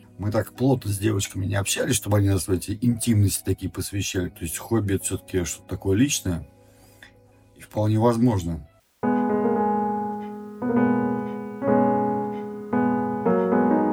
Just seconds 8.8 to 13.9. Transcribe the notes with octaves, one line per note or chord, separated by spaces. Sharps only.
G#3 B3
G#3
A#3
G#3
B3
A#3
G#3 B3
C#4
G#3 B3
G#3 B3
F#3 A#3
G#3 B3
D#4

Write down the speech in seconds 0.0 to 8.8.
Мы так плотно с девочками не общались, чтобы они нас в эти интимности такие посвящали. То есть хобби это все-таки что-то такое личное. И вполне возможно.